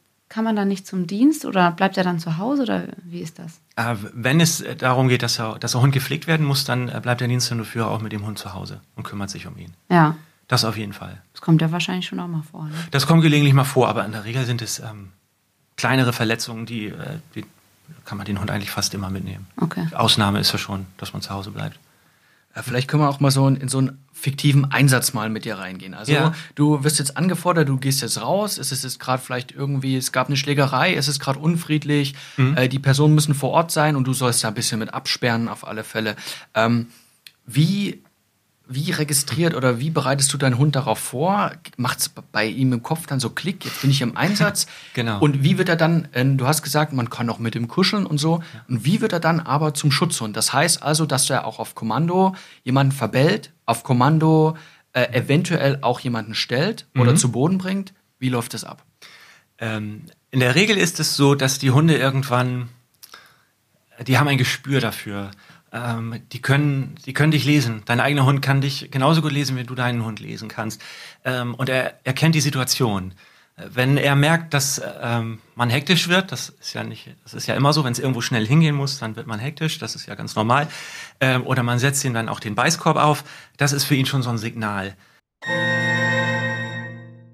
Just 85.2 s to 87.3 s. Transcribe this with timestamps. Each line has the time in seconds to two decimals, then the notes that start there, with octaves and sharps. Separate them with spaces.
85.44 A#2 E3 C5 A5 A#6